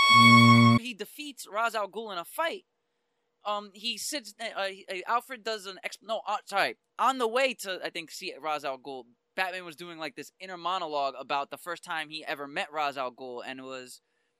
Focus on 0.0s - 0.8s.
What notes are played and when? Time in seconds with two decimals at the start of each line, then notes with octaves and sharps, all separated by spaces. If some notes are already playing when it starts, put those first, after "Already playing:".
Already playing: C#6
0.13 A#2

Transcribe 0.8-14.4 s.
he defeats Ra's al Ghul in a fight. Um, he sits. Uh, uh, Alfred does an exp- no, uh, sorry. On the way to, I think, see Ra's al Ghul, Batman was doing like this inner monologue about the first time he ever met Ra's al Ghul, and it was